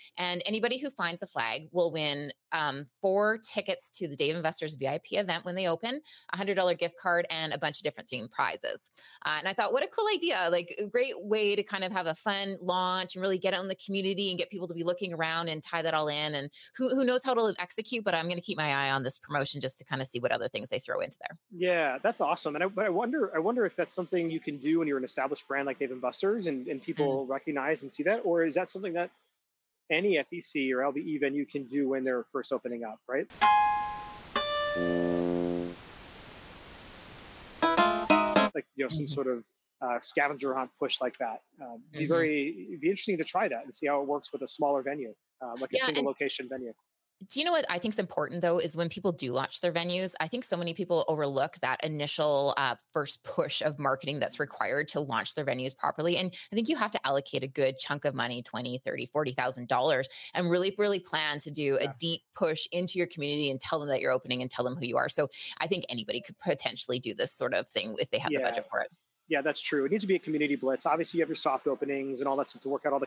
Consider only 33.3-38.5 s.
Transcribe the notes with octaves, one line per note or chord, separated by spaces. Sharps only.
G#5 C6
D5
F2
E4 B4
G#3 A3 F4
G#3 D#4 F#4 E5
G#3 A3 C4 C#4